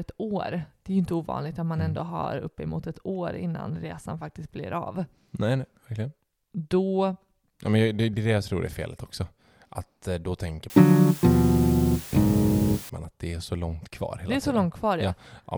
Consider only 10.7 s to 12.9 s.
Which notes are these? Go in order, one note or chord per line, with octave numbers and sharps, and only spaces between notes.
D3 F3 F#3 D4
D#2 B2 F3
F#1 B1 G#2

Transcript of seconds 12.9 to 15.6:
man att det är så långt kvar hela det är så tiden. långt kvar ja. Ja. Ja,